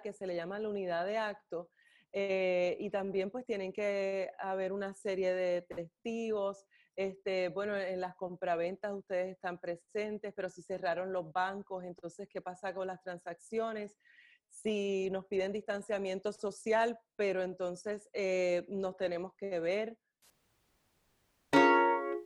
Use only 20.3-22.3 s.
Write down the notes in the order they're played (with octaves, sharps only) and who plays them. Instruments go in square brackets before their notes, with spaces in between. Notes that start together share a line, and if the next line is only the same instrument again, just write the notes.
[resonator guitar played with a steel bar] C#4 C#5 [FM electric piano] F4 G#4 [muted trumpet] A#4